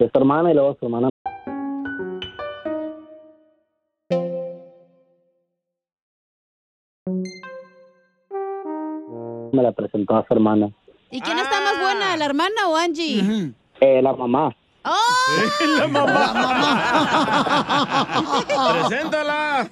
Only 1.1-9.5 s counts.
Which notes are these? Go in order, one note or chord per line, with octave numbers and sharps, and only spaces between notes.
G5
C#4
F#6
F#3
F#7
D5
D#4
F3 C4
F#3
C7
C5
G4
D#4
A#2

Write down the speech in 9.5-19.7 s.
me la presentó a su hermana. ¿Y quién está más buena, la hermana o Angie? Eh, la mamá. La mamá. Preséntala.